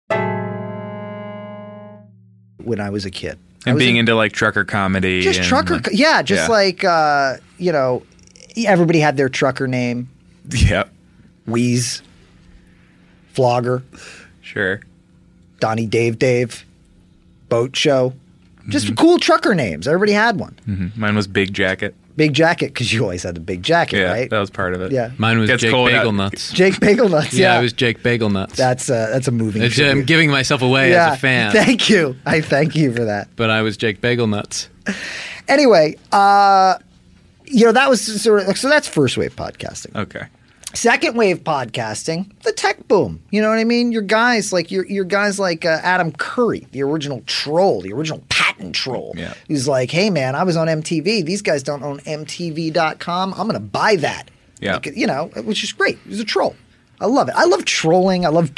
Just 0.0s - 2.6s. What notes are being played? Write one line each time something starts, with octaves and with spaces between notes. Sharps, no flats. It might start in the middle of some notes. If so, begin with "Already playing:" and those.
A2 C3 F#3 G#3 A3 F#4 G#4 E5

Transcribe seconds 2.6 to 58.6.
when I was a kid. And being in- into like trucker comedy, just trucker, like- yeah, just yeah. like uh, you know, everybody had their trucker name, Yep, Wheeze, Flogger, sure. Donnie Dave Dave, Boat Show, just Mm-hmm. cool trucker names. Everybody had one. Mine was Big Jacket. Big jacket because you always had the big jacket, Yeah, right? that was part of it. Yeah. Mine was Gets Jake cold Bagel out. Nuts. Jake Bagel Nuts. Yeah, Yeah, it was Jake Bagel Nuts. That's uh, that's a moving. It's- I'm giving myself away yeah, as a fan, Thank you. I thank you for that. but I was Jake Bagel Nuts. Anyway, uh, you know that was sort of so that's first wave podcasting. Okay. Second wave podcasting, the tech boom. You know what I mean? Your guys like your your guys like uh, Adam Curry, the original troll, the original troll. Yeah. He's like, hey man, I was on MTV. These guys don't own MTV.com. I'm gonna buy that. Yeah. Like, you know, which is great. He's a troll. I love it. I love trolling. I love